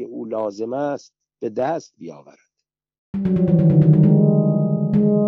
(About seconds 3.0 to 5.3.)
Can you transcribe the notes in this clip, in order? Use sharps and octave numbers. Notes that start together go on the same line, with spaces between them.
G3
F#3
F3
E3
D#3
D3
D#3
G3
G#3
G#3